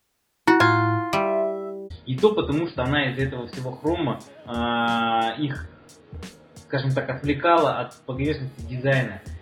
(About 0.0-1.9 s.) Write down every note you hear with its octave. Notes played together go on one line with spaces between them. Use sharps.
E4 F#4
A2 F4 G#5
G3 E5